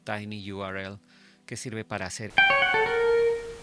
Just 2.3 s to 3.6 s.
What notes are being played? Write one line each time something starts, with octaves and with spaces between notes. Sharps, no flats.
G5
C#5
F#5
A4
A#4